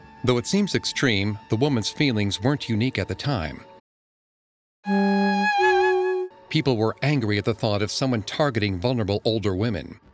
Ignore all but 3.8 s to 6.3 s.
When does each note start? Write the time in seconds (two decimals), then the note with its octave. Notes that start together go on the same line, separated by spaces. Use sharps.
4.86 G3 G#5
5.59 F#4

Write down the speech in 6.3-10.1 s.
People were angry at the thought of someone targeting vulnerable older women.